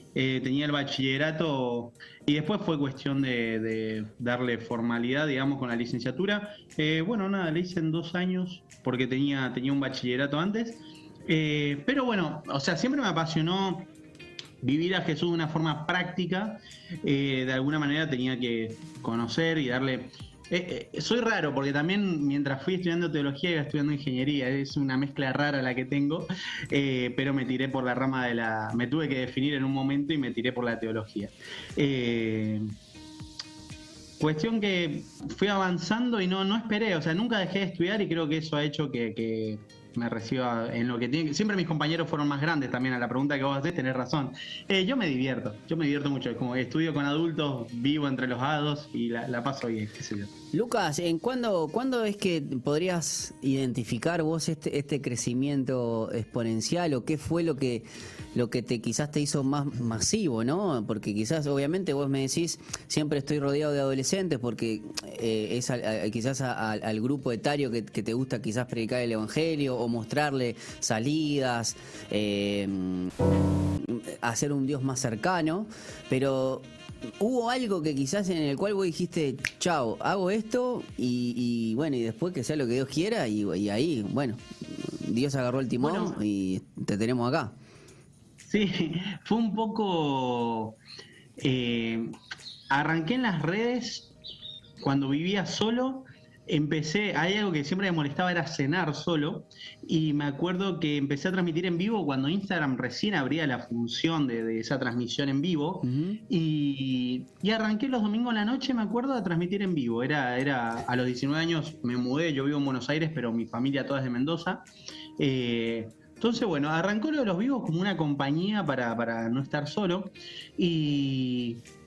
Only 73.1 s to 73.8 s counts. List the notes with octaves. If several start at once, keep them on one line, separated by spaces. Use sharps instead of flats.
F#1 F#2 D3 B4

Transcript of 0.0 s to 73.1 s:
Eh, tenía el bachillerato y después fue cuestión de, darle formalidad, digamos, con la licenciatura. Eh, bueno, nada, le hice en dos años porque tenía, tenía un bachillerato antes. pero bueno, o sea, siempre me apasionó vivir a Jesús de una forma práctica. de alguna manera tenía que conocer y darle eh, eh, soy raro porque también mientras fui estudiando teología iba estudiando ingeniería, es una mezcla rara la que tengo, eh, pero me tiré por la rama de la... me tuve que definir en un momento y me tiré por la teología. cuestión que fui avanzando y no, no esperé, o sea, nunca dejé de estudiar y creo que eso ha hecho que me reciba en lo que tiene. Siempre mis compañeros fueron más grandes también. A la pregunta que vos haces, tenés razón. Eh, yo me divierto, yo me divierto mucho. Como estudio con adultos, vivo entre los hados y la, paso bien, qué sé yo. Lucas, ¿en cuándo, ¿cuándo es que podrías identificar vos este, este crecimiento exponencial o qué fue lo que, lo que te quizás te hizo más masivo, ¿no? Porque quizás, obviamente, vos me decís, siempre estoy rodeado de adolescentes porque eh, es quizás al grupo etario que te gusta quizás predicar el evangelio o mostrarle salidas, eh,